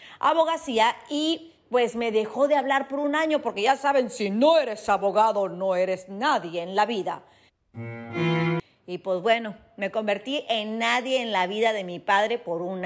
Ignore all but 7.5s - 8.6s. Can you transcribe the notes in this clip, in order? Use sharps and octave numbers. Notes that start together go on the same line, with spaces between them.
A#2
E3 F4